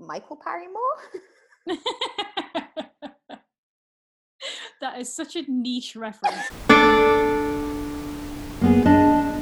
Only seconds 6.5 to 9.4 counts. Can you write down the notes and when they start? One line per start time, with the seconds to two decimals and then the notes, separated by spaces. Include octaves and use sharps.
6.69 D4 A4 D5
8.61 A#3 B3 G#4
8.86 D4 D#5 A5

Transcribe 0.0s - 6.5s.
Michael Parrymore? that is such a niche reference,